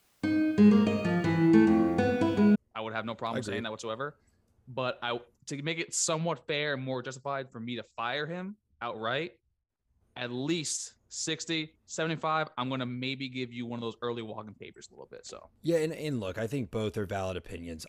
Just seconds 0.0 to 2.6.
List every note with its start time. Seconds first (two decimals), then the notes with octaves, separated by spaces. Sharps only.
0.23 D#4
0.58 G#3
0.71 A#3
0.87 D#5
1.05 F3
1.24 E3
1.53 A3
1.67 F2
1.98 B3
2.21 E4
2.37 G#3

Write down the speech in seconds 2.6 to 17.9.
I would have no problem saying that whatsoever. But I to make it somewhat fair and more justified for me to fire him outright, at least 60, 75, I'm going to maybe give you one of those early walking papers a little bit. So, yeah. And, and look, I think both are valid opinions.